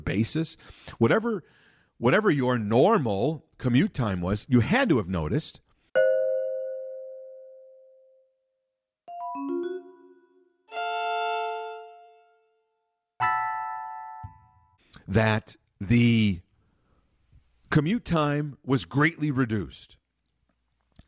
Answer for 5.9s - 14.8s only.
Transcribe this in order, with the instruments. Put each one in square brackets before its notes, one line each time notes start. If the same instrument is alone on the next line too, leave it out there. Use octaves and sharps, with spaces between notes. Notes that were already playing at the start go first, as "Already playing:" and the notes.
[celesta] C5 D#5
[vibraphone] F5
B5
C#4
F4
F#4
[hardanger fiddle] A4 F5
[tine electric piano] F#5 A5 B5 E6 A6 B6